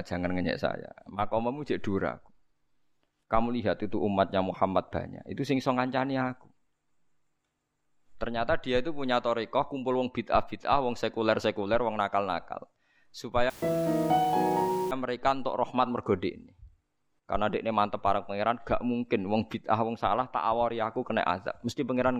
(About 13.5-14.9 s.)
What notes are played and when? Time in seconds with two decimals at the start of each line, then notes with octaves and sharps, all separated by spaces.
13.62 E3 E5
13.86 A#3 D#4
14.10 D#3 F#5
14.33 F#3 B3 D#4 G#5
14.56 F#3 A#5